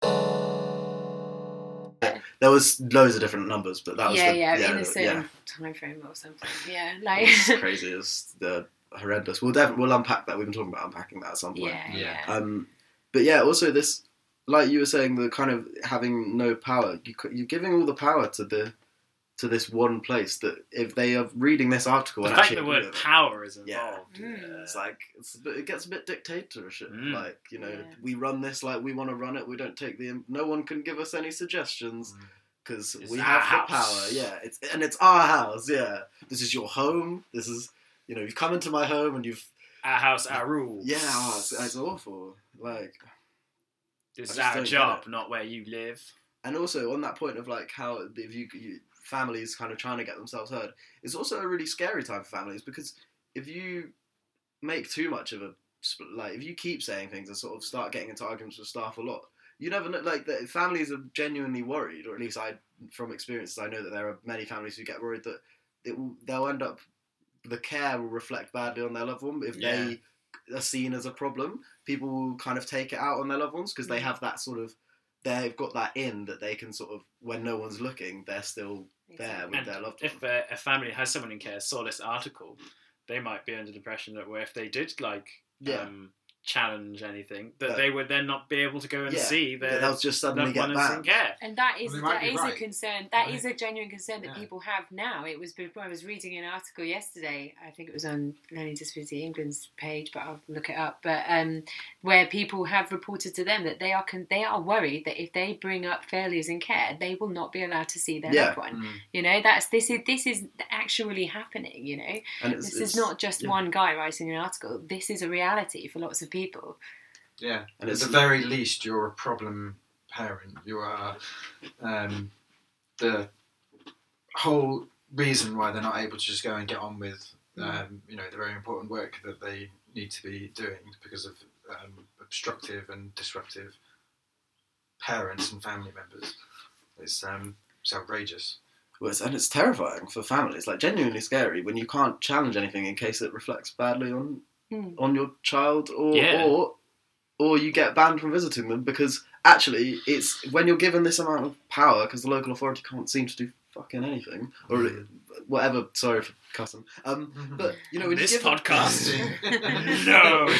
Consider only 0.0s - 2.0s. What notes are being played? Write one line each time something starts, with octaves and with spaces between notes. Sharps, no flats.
D3 E3 F#3 G#3 D4